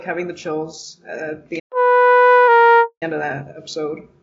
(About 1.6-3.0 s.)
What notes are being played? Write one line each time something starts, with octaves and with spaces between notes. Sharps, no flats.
B4
A#4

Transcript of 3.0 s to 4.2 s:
end of that episode.